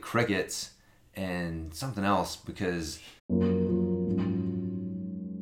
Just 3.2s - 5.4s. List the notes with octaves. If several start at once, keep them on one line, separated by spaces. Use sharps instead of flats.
F#2 F3 A#3 F4 A#4
F#2 F3 A#3 F4 A#4
G#2 F#3 C#4 F4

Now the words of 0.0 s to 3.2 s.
crickets and something else because